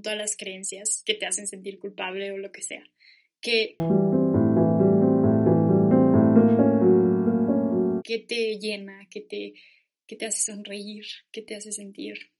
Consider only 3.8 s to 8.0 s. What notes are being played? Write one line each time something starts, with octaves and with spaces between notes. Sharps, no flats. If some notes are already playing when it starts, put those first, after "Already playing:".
Already playing: E3
G3
C4
A2
E3
G3
C4
A2
E3
G3
C4
A2
A#3
C#4
F#3
F#3
A#3
C#4
F#3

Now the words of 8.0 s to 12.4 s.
que te llena, que te, que te hace sonreír, que te hace sentir